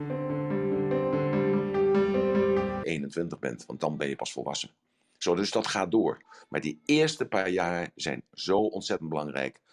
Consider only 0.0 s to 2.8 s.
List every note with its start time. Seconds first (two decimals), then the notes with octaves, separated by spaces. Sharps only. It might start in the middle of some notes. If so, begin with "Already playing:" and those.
Already playing: D3
0.10 C4
0.30 D3
0.50 G3
0.72 D3
0.91 C4
1.13 D3
1.33 G3
1.53 G3
1.74 G4
1.94 G3
2.14 C4
2.35 G3
2.56 G4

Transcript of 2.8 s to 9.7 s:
21 bent. Want dan ben je pas volwassen. Zo, dus dat gaat door. Maar die eerste paar jaar zijn zo ontzettend belangrijk.